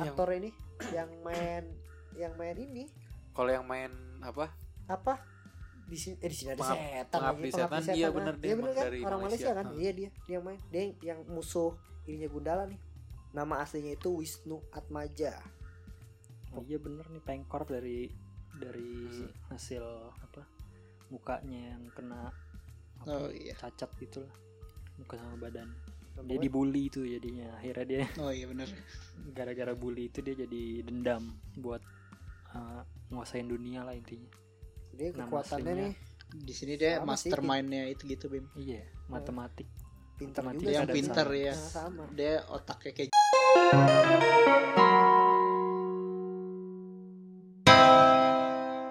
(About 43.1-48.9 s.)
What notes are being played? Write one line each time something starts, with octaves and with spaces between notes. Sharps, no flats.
G#5
C5
F4
C#3
D#5
E4
A#4
C#4
F#3 A#4 B5 C6
C4 E4 D#5